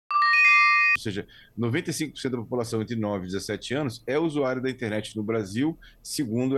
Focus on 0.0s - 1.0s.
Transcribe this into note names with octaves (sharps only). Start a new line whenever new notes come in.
D6
A#6
D#7
C7